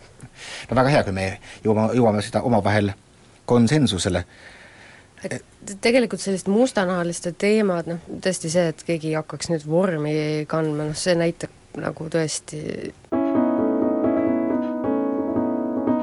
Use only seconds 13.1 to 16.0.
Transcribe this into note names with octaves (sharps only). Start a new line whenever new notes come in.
C#4 E4
B3 D#4
A3 C#4
B3 D#4
C#4 E4
E4
B3 D#4
B3 D#4
A3 C#4
D#4
E4
B3 D#4
C#4
B3 D#4